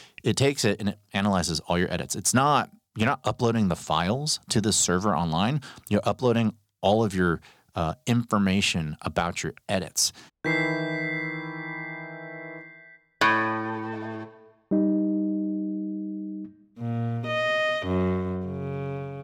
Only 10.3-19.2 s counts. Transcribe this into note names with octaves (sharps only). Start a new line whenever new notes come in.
D#3 E3 E4 G6 B6 C7
A2
G3 D#4
A#2
D#5
F#2
C#3